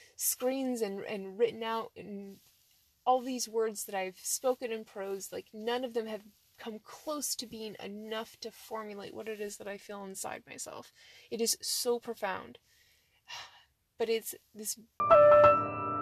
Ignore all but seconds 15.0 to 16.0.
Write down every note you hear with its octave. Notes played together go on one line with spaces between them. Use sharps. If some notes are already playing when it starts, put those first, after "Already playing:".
Already playing: D6
D5 E5 E6
E6
E6